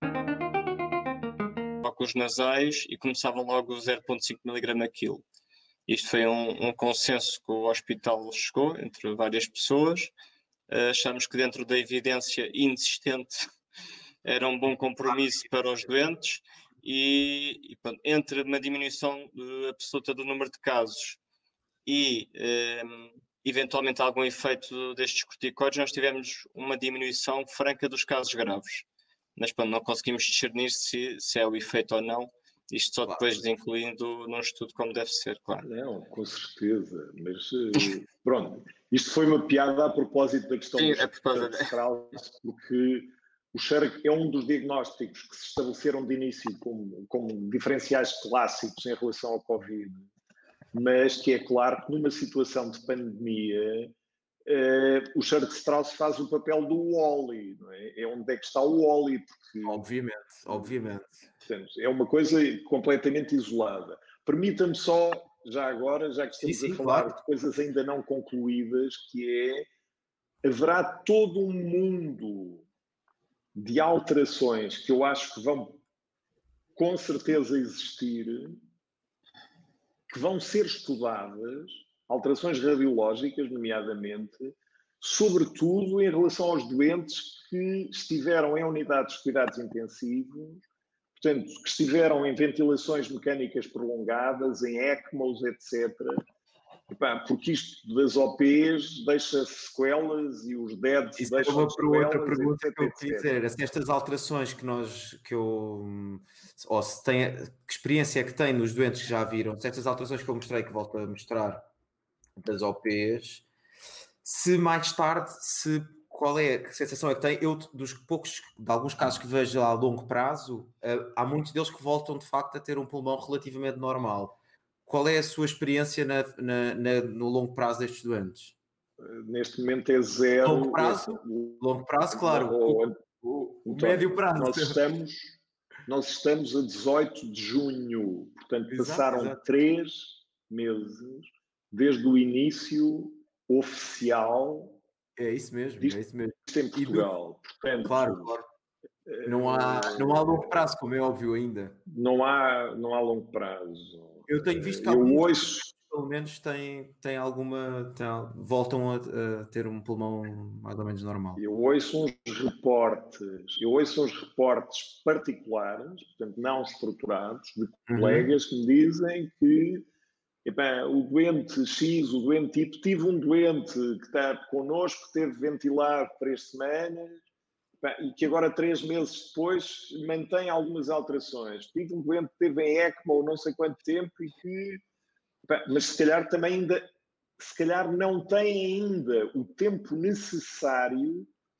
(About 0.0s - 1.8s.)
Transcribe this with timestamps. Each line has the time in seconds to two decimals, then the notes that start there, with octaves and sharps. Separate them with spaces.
0.02 D#2 D#3 C#4
0.15 C4
0.28 D4
0.41 F4
0.54 G4
0.67 F#4
0.79 F4
0.92 F4
1.06 C4
1.23 A#3
1.40 G#3
1.57 A#3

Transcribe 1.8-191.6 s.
óculos nasais e começavam logo 0,5 mg a quilo. Isto foi um, um consenso que o hospital chegou entre várias pessoas achamos que dentro da evidência inexistente era um bom compromisso para os doentes e, e pronto, entre uma diminuição absoluta do número de casos e ehm, eventualmente algum efeito destes corticoides, nós tivemos uma diminuição franca dos casos graves. Mas pronto, não conseguimos discernir se, se é o efeito ou não, isto só claro. depois de incluindo num estudo como deve ser, claro. Não, com certeza, mas eh, pronto. Isto foi uma piada a propósito da questão Sim, do central, porque o Sherk é um dos diagnósticos que se estabeleceram de início como, como diferenciais clássicos em relação ao Covid, mas que é claro que numa situação de pandemia Uh, o Sherk Strauss faz o papel do Wally, não é? É onde é que está o Wally, porque... Obviamente, obviamente. Portanto, é uma coisa completamente isolada. Permita-me só já agora, já que estamos sim, sim, a falar claro. de coisas ainda não concluídas, que é haverá todo um mundo de alterações que eu acho que vão com certeza existir, que vão ser estudadas, alterações radiológicas, nomeadamente, sobretudo em relação aos doentes que estiveram em unidades de cuidados intensivos portanto, que estiveram em ventilações mecânicas prolongadas, em ECMOs, etc. Epá, porque isto das OPs deixa sequelas e os DEDs Isso deixam sequelas, outra pergunta etc, que eu queria dizer. Assim, estas alterações que nós, que eu, ou se tem, que experiência é que tem nos doentes que já viram, certas alterações que eu mostrei, que volto a mostrar, das OPs, se mais tarde, se qual é a sensação é que tem? Eu, dos poucos, de alguns casos que vejo a longo prazo, uh, há muitos deles que voltam de facto a ter um pulmão relativamente normal. Qual é a sua experiência na, na, na, no longo prazo destes doentes? Neste momento é zero. Longo prazo? longo prazo, claro. O médio prazo. Nós estamos, nós estamos a 18 de junho, portanto exato, passaram exato. três meses desde o início oficial é isso mesmo, é isso mesmo. em Portugal. Portanto, claro, claro. Não há, não há longo prazo, como é óbvio ainda. Não há, não há longo prazo. Eu tenho visto que eu alguns, ouço... pelo menos têm, têm alguma. Têm, voltam a, a, ter um pulmão mais ou menos normal. Eu ouço uns reportes, eu ouço uns reportes particulares, portanto não estruturados, de uhum. colegas uhum. que me dizem que Epá, o doente X, o doente tipo, tive um doente que está connosco, teve ventilado três semanas epá, e que agora, três meses depois, mantém algumas alterações. Tive um doente que teve em ECMO não sei quanto tempo e que. Epá, mas se calhar também ainda. Se calhar não tem ainda o tempo necessário